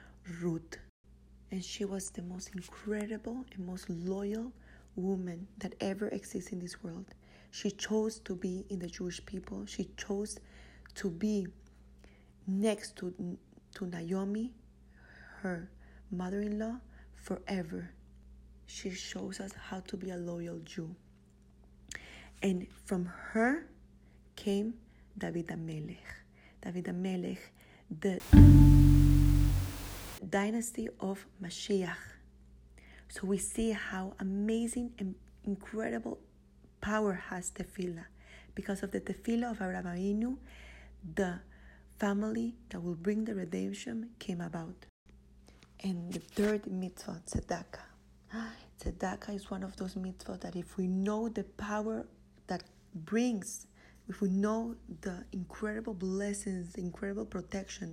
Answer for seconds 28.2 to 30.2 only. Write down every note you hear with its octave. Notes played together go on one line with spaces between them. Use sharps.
F#1 D4